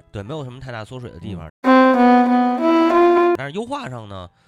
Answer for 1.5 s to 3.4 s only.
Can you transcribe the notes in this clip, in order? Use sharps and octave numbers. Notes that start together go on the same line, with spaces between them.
C4
B3
B3
E4
F4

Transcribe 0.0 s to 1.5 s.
对，没有什么太大缩水的地方。